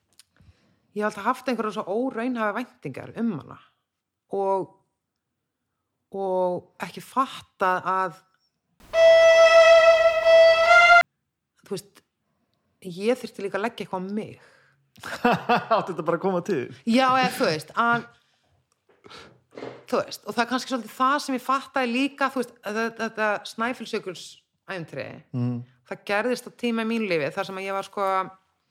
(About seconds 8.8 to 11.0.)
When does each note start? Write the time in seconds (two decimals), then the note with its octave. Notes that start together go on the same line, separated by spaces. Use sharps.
8.95 E5
10.24 E5
10.68 F5